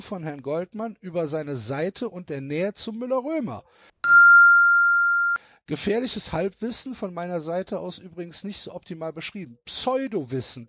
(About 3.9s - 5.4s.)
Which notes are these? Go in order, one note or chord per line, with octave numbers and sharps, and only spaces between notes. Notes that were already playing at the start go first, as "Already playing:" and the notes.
F6